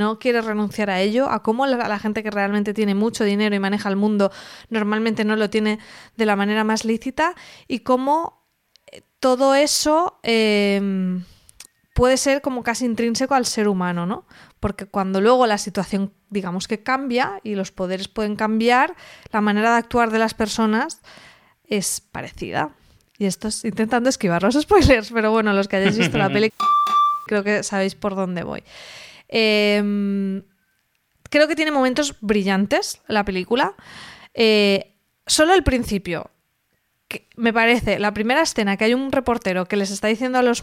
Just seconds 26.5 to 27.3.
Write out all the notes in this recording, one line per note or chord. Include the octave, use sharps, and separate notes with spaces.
D6
D6